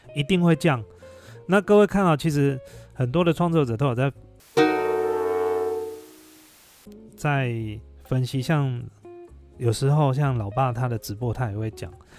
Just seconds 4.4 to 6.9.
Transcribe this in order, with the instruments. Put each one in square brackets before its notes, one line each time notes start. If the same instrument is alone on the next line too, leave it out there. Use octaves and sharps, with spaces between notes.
[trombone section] F#2 A4 [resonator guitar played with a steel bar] D#4 F#4 A#4